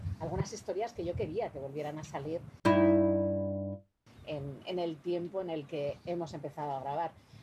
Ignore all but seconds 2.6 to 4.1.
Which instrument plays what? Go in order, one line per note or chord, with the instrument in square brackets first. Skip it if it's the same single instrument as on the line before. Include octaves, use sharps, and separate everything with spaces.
[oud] G2 D#4 E4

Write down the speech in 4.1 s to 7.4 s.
en, en el tiempo en el que hemos empezado a grabar